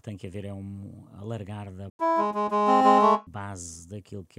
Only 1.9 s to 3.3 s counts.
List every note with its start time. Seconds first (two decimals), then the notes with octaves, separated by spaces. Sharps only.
2.00 E4
2.17 G#3
2.34 G#3
2.51 G#3
2.67 C4
2.84 G#3
3.01 A3